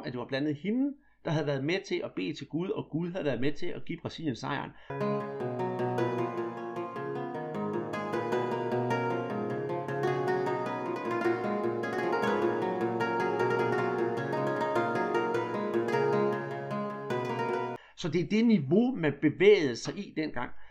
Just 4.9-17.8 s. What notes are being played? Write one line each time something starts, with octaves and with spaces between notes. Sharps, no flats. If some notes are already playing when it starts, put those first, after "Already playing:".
Already playing: C#3 B4
G#3
C#3
B2
F#3
B2
A#2 B4
F3
A#2
C#4
F3
C#3
B3
D#3
G#2
A#2
G#3 G#4
A#2 B4
B2 B4
A#3
B2
C#4 A#4
F3
G#2
C#3
F3
C#3
B2 F#4 G#4
F#3 F#4
B2 D#4
C#4 B4
F3
B4
A#2
F4
A#2 F4 F#4
G#3
A#2
C#4 G#4
F#4
F3 G#4
A#4
G#2 B4 C#5
A#2
F#3
A#2
C#4 A#4
F#3 G#4
B2 A#4
A#4
A#2 G#4
F#4
F#3 F4
A#2
C#3 C#4
G#3 D#4
C#4
C#3 D#4
A#2 F4
F#3 G#4
A#2 A#4
A#2 B4
G#3
A#2
C#3 G#4 A#4
G#3
C#3
C#3
G#3
C#3
B2 B4
A#3 B4
A#4
B2 B4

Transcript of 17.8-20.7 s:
Så det er det niveau, man bevægede sig i dengang.